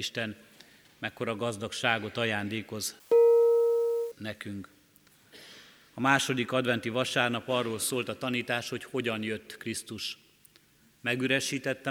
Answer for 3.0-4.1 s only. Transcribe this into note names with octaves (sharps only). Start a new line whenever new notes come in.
A#4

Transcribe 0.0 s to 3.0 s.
Isten, mekkora gazdagságot ajándékoz